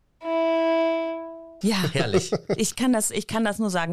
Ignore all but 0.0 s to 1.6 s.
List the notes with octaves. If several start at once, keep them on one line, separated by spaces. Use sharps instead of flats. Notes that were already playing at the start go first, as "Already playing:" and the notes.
E4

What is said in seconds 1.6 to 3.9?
Ja. Herrlich. Ich kann, das, ich kann das nur sagen.